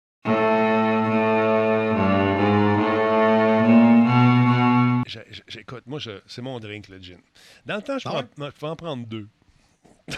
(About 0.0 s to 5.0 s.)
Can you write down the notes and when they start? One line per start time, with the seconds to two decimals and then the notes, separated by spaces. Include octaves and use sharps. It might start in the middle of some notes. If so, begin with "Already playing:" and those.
0.25 A2
1.09 A2
1.95 G2
2.37 G#2
2.78 A2
3.63 A#2
4.05 B2
4.47 B2